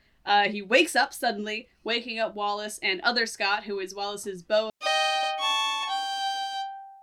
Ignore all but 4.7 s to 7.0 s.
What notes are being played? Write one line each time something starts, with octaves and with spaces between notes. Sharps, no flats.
D#5 G5
A5 C#6
G5